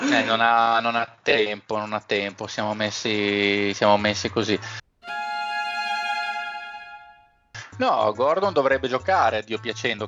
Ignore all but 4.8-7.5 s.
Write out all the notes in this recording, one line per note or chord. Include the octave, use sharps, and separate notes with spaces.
F5 G#5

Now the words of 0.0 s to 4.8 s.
Eh, non, ha, non ha tempo, non ha tempo, siamo messi, siamo messi così.